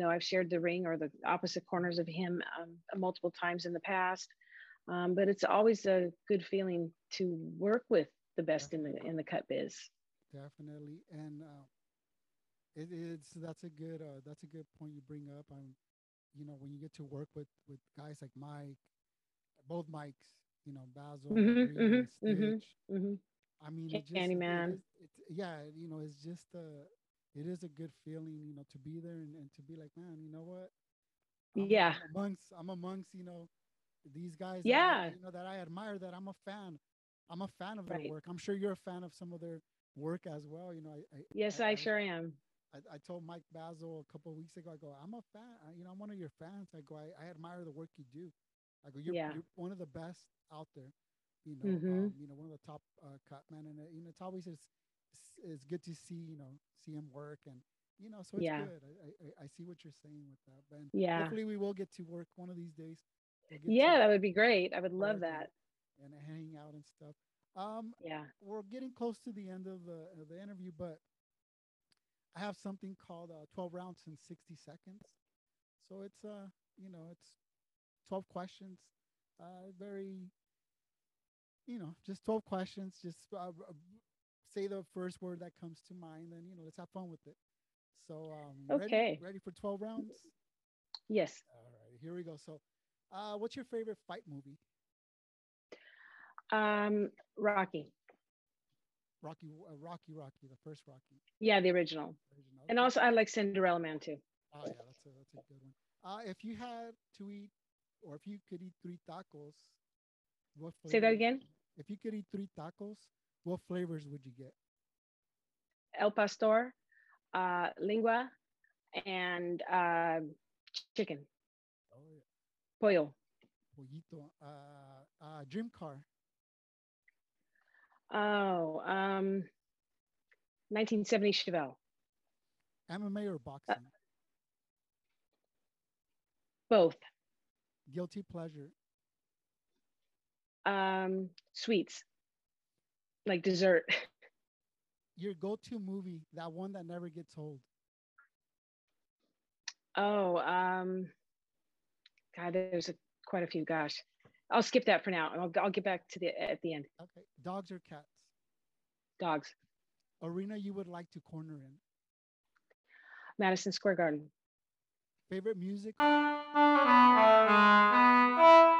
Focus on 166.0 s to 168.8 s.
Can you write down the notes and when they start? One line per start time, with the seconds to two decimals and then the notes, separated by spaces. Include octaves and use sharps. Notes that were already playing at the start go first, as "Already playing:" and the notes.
Already playing: D4
166.55 D4
166.76 C#4
166.86 B3
167.16 A3
167.47 G#3
167.92 B3
168.38 E4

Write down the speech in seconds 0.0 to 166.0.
know i've shared the ring or the opposite corners of him um, multiple times in the past um, but it's always a good feeling to work with the best in the in the cut biz definitely and uh, it is that's a good uh, that's a good point you bring up. I'm, you know, when you get to work with with guys like Mike, both Mikes, you know, Bazzel, mm-hmm, mm-hmm, Stitch. Mm-hmm, mm-hmm. I mean, it just, Candyman. It is, yeah, you know, it's just a, it is a good feeling, you know, to be there and, and to be like, man, you know what? I'm, yeah. Amongst, I'm amongst, you know, these guys. Yeah. That I, you know, that I admire. That I'm a fan. I'm a fan of their right. work. I'm sure you're a fan of some of their work as well. You know, I, I yes, I, I sure am. I, I told Mike Bazzel a couple of weeks ago, I go, I'm a fan, you know, I'm one of your fans. I go, I, I admire the work you do. I go, you're, yeah. you're one of the best out there, you know, mm-hmm. um, you know, one of the top uh, cut men. And, uh, you know, it's always, it's, it's good to see, you know, see him work and, you know, so it's yeah. good. I, I, I, see what you're saying with that. But yeah. hopefully we will get to work one of these days. Yeah, that would be great. I would love that. And, and hang out and stuff. Um, yeah, we're getting close to the end of the, of the interview, but I have something called uh, 12 rounds in 60 seconds. So it's uh, you know, it's 12 questions. Uh, very, you know, just 12 questions. Just uh, say the first word that comes to mind, and you know, let's have fun with it. So, um, okay, ready, ready for 12 rounds? Yes. All right, here we go. So, uh, what's your favorite fight movie? Um, Rocky. Rocky, uh, Rocky, Rocky, the first Rocky. Yeah, the original. original. And also, I like Cinderella Man too. Oh yeah, that's a that's a good one. Uh, if you had to eat, or if you could eat three tacos, what? Flavors, Say that again. If you could eat three tacos, what flavors would you get? El pastor, uh, lengua, and uh, chicken. Oh, yeah. Pollo. Pollito. Uh, uh, dream car. Oh, um, 1970 Chevelle. MMA or boxing? Uh, both. Guilty pleasure. Um, sweets, like dessert. Your go-to movie, that one that never gets old. Oh, um, God, there's a, quite a few. Gosh, I'll skip that for now, and I'll I'll get back to the at the end. Okay, dogs or cats? Dogs. Arena you would like to corner in? Madison Square Garden. Favorite music